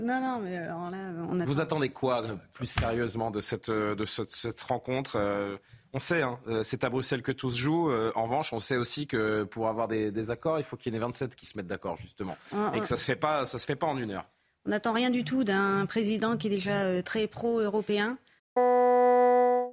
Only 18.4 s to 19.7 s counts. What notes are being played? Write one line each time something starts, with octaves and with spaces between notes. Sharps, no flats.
B3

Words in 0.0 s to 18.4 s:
Non, non, mais alors là, on Vous attendez quoi plus sérieusement de cette, de cette, rencontre euh, On sait, hein, euh, c'est à Bruxelles que tout se joue. Euh, en revanche, on sait aussi que pour avoir des, accords, il faut qu'il y ait les 27 qui se mettent d'accord, justement. Ah, Et que ça ne se, fait pas, ça se fait pas en une heure. On n'attend rien du tout d'un président qui est déjà très pro-européen.